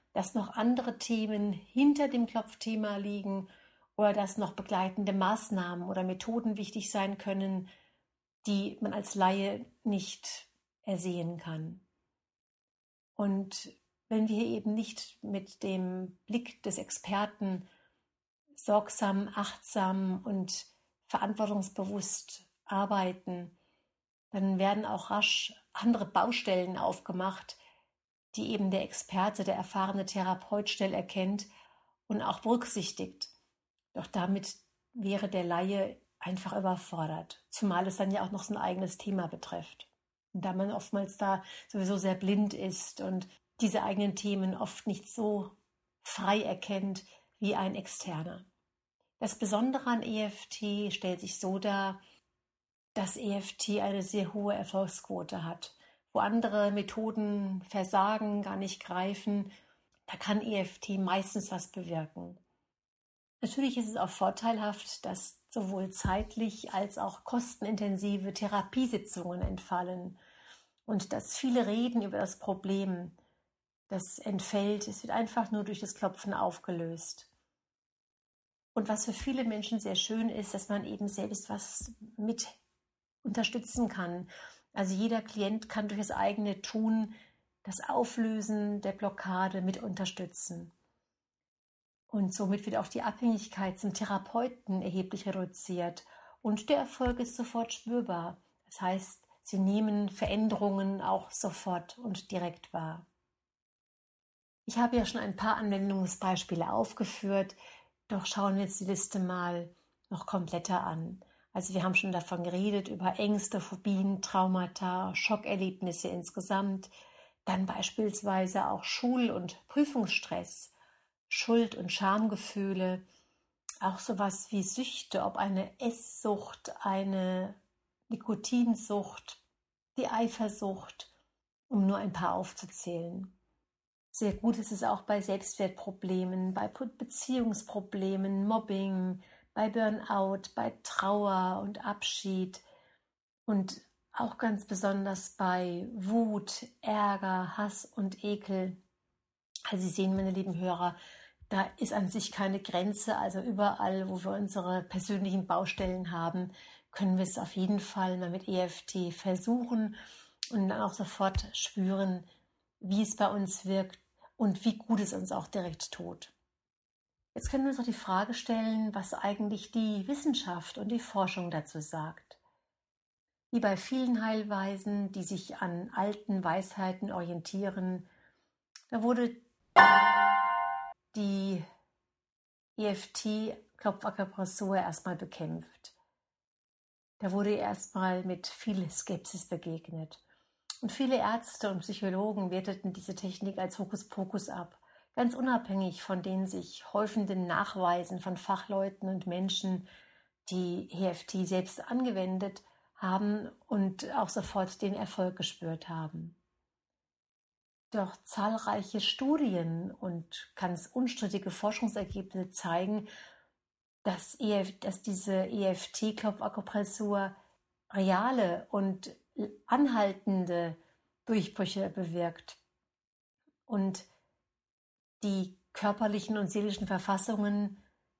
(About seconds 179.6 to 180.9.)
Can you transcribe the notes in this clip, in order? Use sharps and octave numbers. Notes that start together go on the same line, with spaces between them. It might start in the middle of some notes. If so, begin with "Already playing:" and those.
F5 G5 A#5 C6 F#6 A6